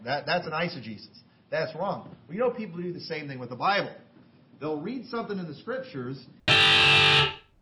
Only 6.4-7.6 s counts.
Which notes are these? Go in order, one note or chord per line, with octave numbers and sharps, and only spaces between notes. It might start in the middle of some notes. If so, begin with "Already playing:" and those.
G4 A4